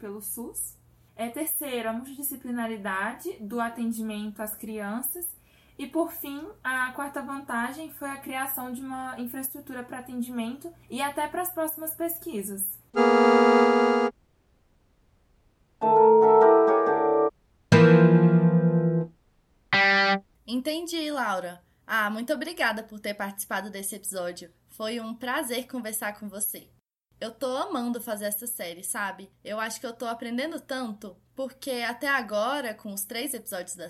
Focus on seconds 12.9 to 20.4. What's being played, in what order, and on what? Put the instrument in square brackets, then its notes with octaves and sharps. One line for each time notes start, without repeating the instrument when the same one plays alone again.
[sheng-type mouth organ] A#3 B3 G#4 F6
[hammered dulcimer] D#3 A3 A5
A#4
F#4 A4 A#4 E5
E4 G4 A#4 D#5
G4 G#4 A#4 C#5
D3 D4 G4
[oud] E3 F3 A#3
[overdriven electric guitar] G3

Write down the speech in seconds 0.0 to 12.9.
pelo SUS. É, terceiro, a multidisciplinaridade do atendimento às crianças. E, por fim, a quarta vantagem foi a criação de uma infraestrutura para atendimento e até para as próximas pesquisas.